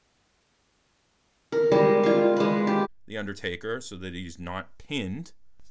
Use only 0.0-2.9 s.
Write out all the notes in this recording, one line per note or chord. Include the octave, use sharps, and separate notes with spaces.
A#4
G3 G#3
F4 F5
G#3 B4
G4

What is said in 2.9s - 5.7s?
the Undertaker so that he's not pinned.